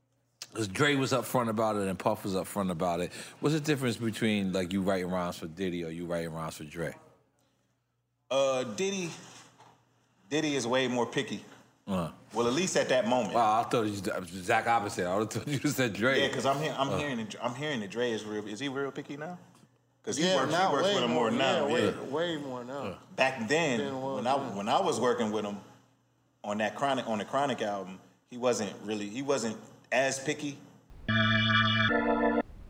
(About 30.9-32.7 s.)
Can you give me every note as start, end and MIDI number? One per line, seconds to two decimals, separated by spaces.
31.08 31.88 45
31.08 31.88 76
31.08 31.88 86
31.08 31.88 90
31.08 31.88 92
31.08 31.88 93
31.89 32.40 58
31.89 32.40 62
31.89 32.40 71
31.89 32.40 76
31.89 32.40 77
31.89 32.40 81